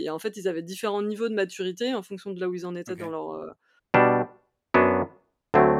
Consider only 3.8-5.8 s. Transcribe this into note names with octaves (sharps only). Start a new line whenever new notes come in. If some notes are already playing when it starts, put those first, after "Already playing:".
B2 G3 D4
F#2 F#3 B3 D4
D2 D3 F#3 A3 C4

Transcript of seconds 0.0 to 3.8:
Et en fait, ils avaient différents niveaux de maturité en fonction de là où ils en étaient dans leur euh,